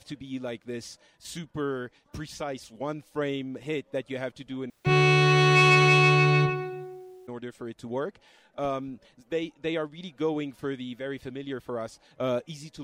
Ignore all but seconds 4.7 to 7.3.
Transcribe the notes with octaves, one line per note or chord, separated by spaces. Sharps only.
D3 F#4